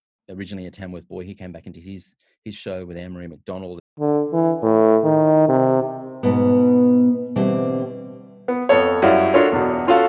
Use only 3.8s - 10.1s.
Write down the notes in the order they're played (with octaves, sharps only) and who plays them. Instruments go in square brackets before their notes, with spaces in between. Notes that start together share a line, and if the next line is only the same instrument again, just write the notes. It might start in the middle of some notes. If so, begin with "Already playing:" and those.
[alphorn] D3
E3
A2
D#3
C3
[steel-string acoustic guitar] G#2 B2 B3
B2 D3 E3 G3 C4 G4
[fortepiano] B3
F2 B3 A4 C#5
F#2 G3 E4 C#5 D5 F5
D4 F4 F#4 A4 A#4 C#5
E2 B2
C#4 F4 F#4 A4 F5 F#5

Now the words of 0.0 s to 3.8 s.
originally a Tamworth boy, he came back into his his show with Anne Marie McDonald,